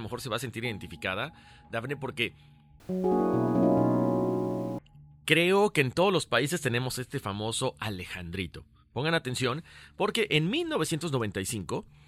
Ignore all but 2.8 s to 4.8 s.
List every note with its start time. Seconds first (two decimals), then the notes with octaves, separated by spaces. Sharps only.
2.89 F#3
3.04 F#4 G#4
3.11 A#3 D4
3.19 E4
3.33 B2 E4
3.48 E4
3.55 F#3 A#3 C#4
3.63 D#4 F4
3.77 B2 D#4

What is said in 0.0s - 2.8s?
lo mejor se va a sentir identificada, Daphne, porque